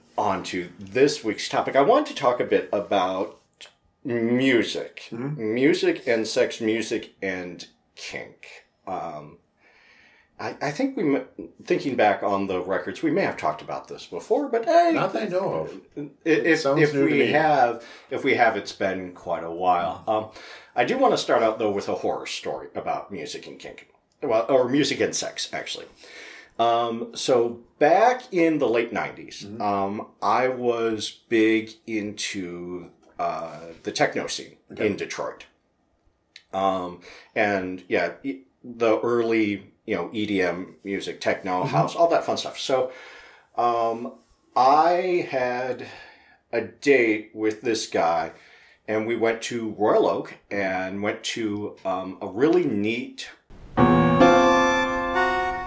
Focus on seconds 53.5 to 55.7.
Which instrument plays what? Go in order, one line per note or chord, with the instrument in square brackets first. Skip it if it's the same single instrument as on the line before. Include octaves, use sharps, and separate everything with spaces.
[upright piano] E2 A#2 [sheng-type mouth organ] C#5
[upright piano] C4 F4 [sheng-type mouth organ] A5 D6
[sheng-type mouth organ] F#4 F#5 A#5